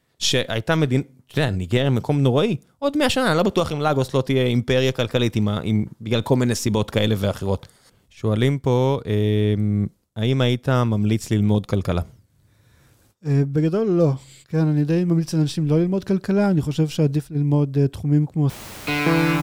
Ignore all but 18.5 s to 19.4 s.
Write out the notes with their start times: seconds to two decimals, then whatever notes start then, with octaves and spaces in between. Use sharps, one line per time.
18.88 D3
19.06 E3